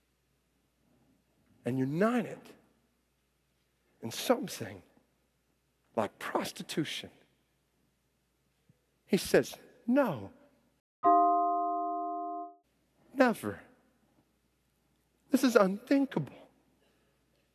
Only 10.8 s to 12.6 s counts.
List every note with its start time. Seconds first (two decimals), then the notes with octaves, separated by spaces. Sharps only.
11.03 D#4 G4 F5 C6 D#6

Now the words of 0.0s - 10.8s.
and unite it in something like prostitution. He says, No,